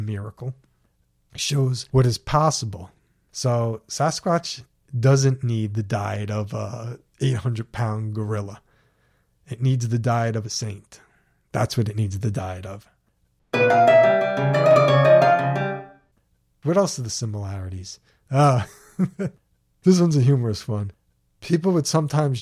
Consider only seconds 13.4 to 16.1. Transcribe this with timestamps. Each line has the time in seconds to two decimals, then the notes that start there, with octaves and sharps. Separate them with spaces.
13.53 A#2 B4
13.70 A#2 F5
13.87 A#2 E5
14.03 G3
14.21 G3
14.37 C#3
14.53 E3 D5
14.66 D#5
14.71 C#3
14.76 D5
14.88 C#3 C#5
15.05 F3 D#5
15.22 F3 F5
15.39 C#3
15.55 G3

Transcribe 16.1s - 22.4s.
What else are the similarities? Ah, this one's a humorous one. People would sometimes